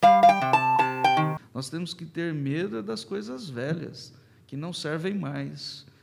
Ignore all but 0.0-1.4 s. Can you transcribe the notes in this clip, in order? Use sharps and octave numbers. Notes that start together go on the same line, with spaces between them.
G3 F5
F5
G5
C3
A5
C3 A5
G5
D#3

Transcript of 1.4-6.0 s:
Nós temos que ter medo das coisas velhas, que não servem mais